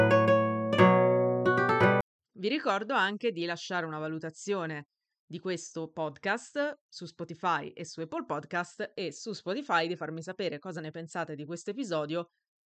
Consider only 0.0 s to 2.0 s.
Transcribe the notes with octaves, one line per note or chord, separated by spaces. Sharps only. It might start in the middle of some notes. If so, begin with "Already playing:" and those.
Already playing: A2 F#3 B4
C#5
C#5
D5
B2 F#3 C#5
F#4
G4
A4
B2 G3 B4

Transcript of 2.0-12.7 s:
Vi ricordo anche di lasciare una valutazione di questo podcast su Spotify e su Apple Podcast e su Spotify di farmi sapere cosa ne pensate di questo episodio